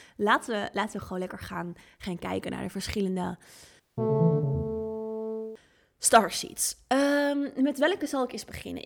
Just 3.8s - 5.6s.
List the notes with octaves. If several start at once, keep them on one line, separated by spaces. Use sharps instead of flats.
B2 A3
C#3
E3
D3
C#3 A3
E2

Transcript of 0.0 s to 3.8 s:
Laten we, laten we gewoon lekker gaan, gaan kijken naar de verschillende